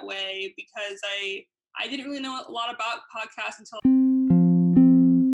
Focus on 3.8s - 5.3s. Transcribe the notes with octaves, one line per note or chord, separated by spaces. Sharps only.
C4
F3
C4